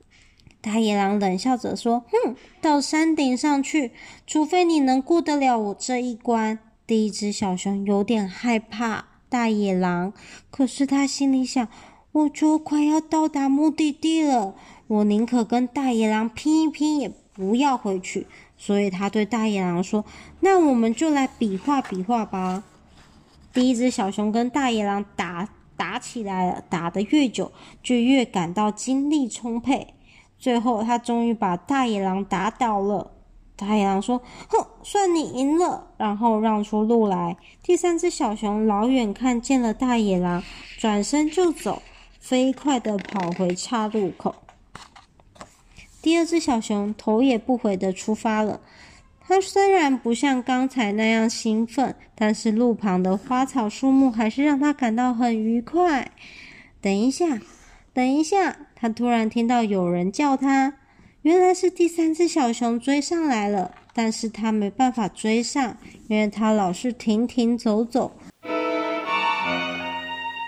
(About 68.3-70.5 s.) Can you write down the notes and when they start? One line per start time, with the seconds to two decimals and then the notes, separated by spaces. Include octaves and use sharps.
68.44 D#4 E4 A4 B4 E5
69.05 F#5 A5 A#5 C#6 D6 E6
69.44 F2 D#5 F#5
69.82 A#5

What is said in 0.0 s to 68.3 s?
大野狼冷笑着说：“哼，到山顶上去，除非你能过得了我这一关。”第一只小熊有点害怕大野狼，可是他心里想：“我就快要到达目的地了，我宁可跟大野狼拼一拼，也不要回去。”所以他对大野狼说：“那我们就来比划比划吧。”第一只小熊跟大野狼打。打起来了，打得越久，就越感到精力充沛。最后，他终于把大野狼打倒了。大野狼说：“哼，算你赢了。”然后让出路来。第三只小熊老远看见了大野狼，转身就走，飞快地跑回岔路口。第二只小熊头也不回地出发了。它虽然不像刚才那样兴奋，但是路旁的花草树木还是让它感到很愉快。等一下，等一下！它突然听到有人叫它，原来是第三只小熊追上来了，但是它没办法追上，因为它老是停停走走，